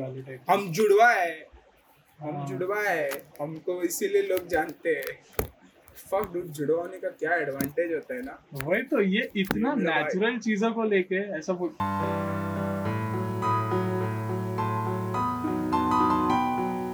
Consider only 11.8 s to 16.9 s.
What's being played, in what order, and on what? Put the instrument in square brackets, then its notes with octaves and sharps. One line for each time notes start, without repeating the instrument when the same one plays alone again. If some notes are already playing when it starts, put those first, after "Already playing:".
Already playing: [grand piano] G2 A5 C6
E3 G3
G2
E3 G3
A2
F#3
A2 B5 D#6
F#3
A2
F#3
A2 A5 C6
F#3
E2 B5 D#6
D#3 F#3
E2 A5 C6
B5 D#6
D#3 F#3
A5 C6
B2 G5 B5
F#3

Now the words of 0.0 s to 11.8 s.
वाले टाइप हम जुड़वा है। हम हाँ। जुड़वा है हमको इसीलिए लोग जानते हैं। फक डूड जुड़वा होने का क्या एडवांटेज होता है ना? वही तो ये इतना नेचुरल चीज़ों को लेके ऐसा बोल